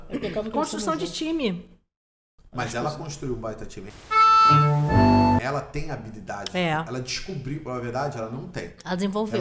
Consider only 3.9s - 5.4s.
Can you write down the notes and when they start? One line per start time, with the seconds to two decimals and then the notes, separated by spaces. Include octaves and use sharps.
4.11 A4
4.47 D3
4.89 G1 E3 A5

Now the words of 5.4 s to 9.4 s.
Ela tem habilidade. É. Ela descobriu, na verdade, ela não tem. Ela desenvolveu.